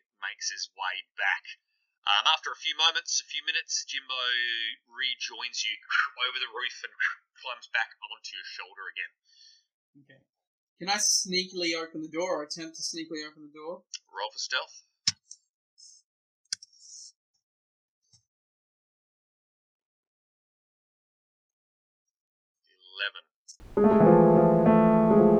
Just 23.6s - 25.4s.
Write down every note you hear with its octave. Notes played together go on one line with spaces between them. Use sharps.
G#3
A3
G#3
E3
F3
F3
A3
G#3
F3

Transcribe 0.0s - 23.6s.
makes his way back. Um, after a few moments, a few minutes, Jimbo rejoins you over the roof and climbs back onto your shoulder again. Okay. Can I sneakily open the door or attempt to sneakily open the door? Roll for stealth. Eleven.